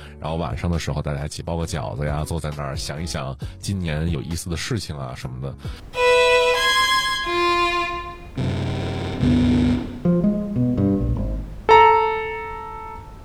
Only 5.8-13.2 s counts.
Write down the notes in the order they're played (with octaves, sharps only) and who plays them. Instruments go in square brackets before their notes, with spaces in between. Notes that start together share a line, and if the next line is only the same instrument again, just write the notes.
[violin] B4 E5
C6 G#6
F4
[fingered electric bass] F#2 C3
C2 F#2 D3 B3
F3
G#3
B2
G2
A#1
G#1
[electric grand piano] A4 A#5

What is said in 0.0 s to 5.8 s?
然后晚上的时候大家一起包个饺子呀，坐在那儿想一想今年有意思的事情啊什么的。